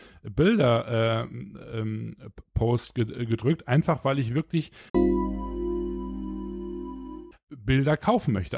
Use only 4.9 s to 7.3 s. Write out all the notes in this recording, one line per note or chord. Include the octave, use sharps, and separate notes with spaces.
G#1 G3 C4 D#4 F4 B5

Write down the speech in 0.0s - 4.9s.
Bilder äh, ähm, Post gedrückt, einfach weil ich wirklich